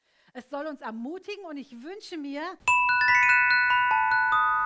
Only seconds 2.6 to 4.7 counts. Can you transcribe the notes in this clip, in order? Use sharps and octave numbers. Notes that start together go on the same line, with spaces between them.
B5 E7
F#6
A6
B5 B6
C#7
D#7
F#6 E7
F#6
B5
A5
F#6
D#6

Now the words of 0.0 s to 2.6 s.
Es soll uns ermutigen und ich wünsche mir,